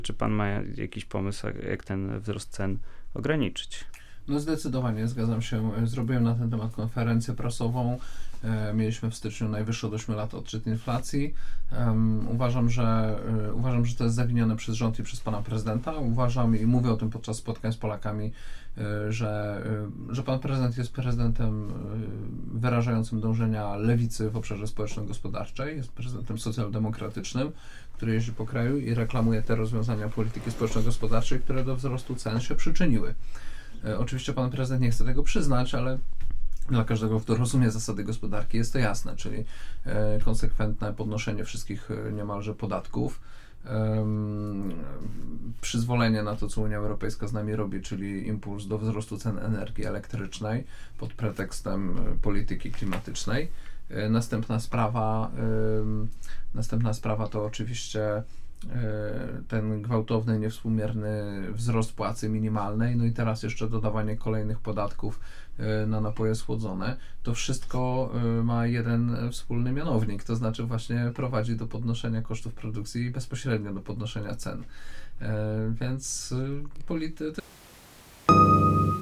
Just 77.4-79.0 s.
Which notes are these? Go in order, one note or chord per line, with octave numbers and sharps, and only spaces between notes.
D2 G2 E3 D#6